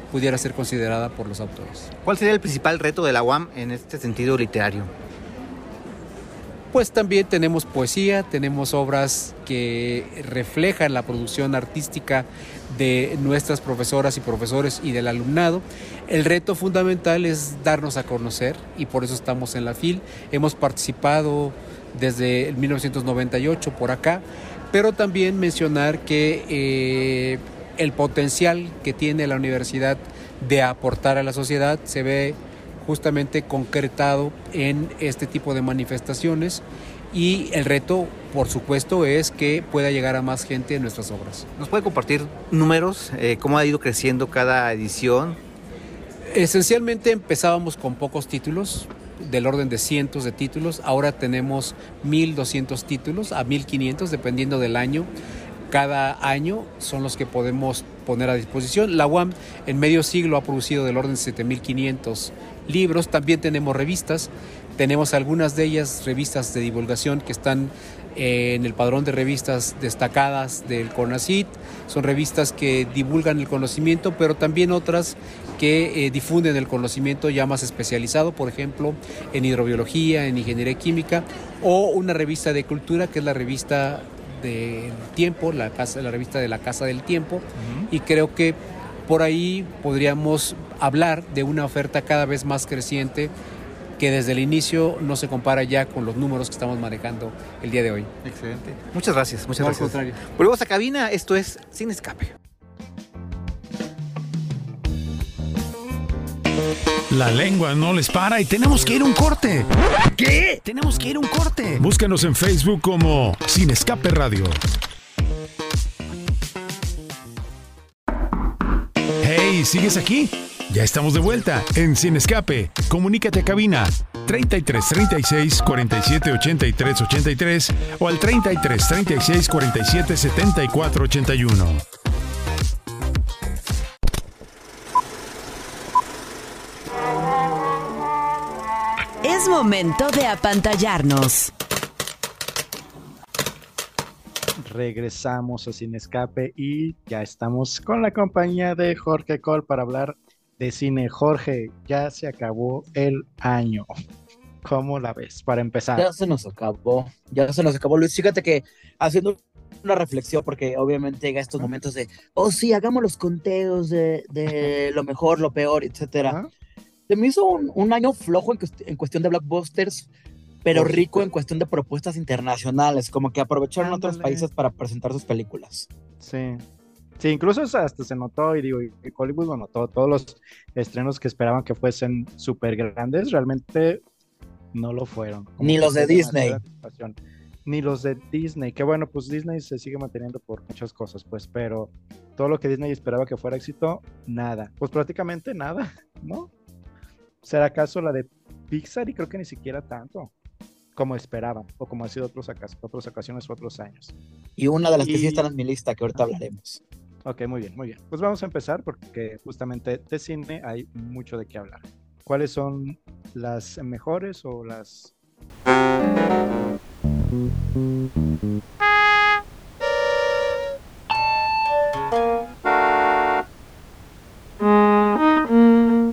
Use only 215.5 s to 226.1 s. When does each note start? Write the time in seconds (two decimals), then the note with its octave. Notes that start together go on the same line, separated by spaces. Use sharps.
215.67 C3 C4 F#4 G4
215.99 F#3 G#3 D4
216.16 E3 E4 A4 A#4
216.30 G#2 F#3
216.49 A#2
217.04 D2
217.20 D#1
217.32 B2
217.46 F1
217.75 C3
218.16 D#2
218.43 G#2
218.82 G#4
219.81 A#4 B4 C#5 D5
221.11 B2 D#4 A5
221.65 D4
221.93 C#3 G#3
222.12 A#3 B3 F5 G#5
222.65 A3 D4 F#4 A#4 F5
224.62 G#3
225.19 D#4
225.48 A#3